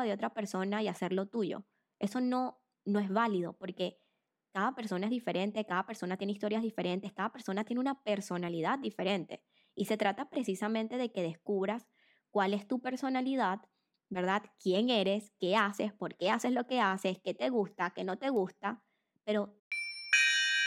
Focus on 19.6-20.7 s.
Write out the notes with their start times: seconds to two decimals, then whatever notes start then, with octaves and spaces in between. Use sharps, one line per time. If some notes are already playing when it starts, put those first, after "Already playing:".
19.72 D7
20.13 G6 G#6 A#6 D7 D#7 F#7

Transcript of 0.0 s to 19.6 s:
de otra persona y hacerlo tuyo. Eso no, no es válido porque cada persona es diferente, cada persona tiene historias diferentes, cada persona tiene una personalidad diferente. Y se trata precisamente de que descubras cuál es tu personalidad, ¿verdad? ¿Quién eres? ¿Qué haces? ¿Por qué haces lo que haces? ¿Qué te gusta? ¿Qué no te gusta? Pero